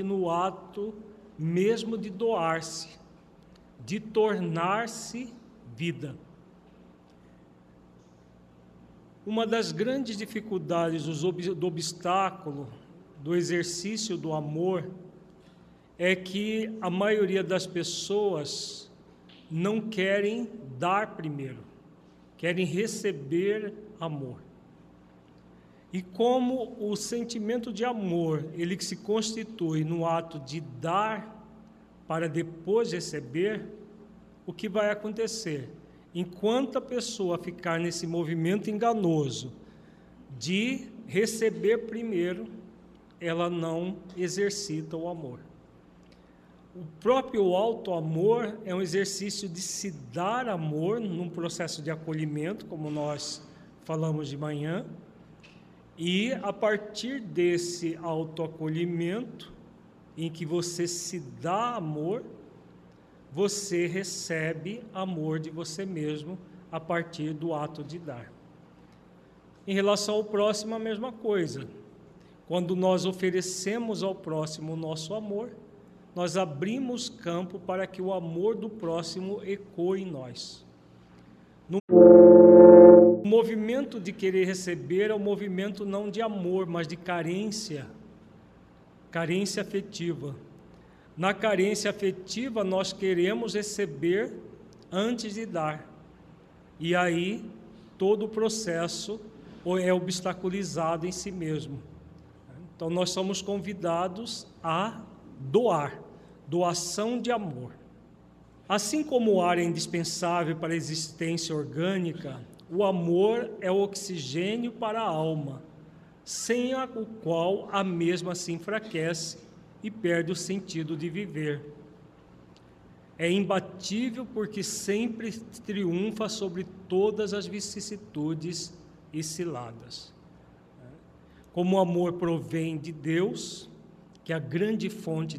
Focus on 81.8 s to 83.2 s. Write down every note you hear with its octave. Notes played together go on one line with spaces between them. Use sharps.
A2 F3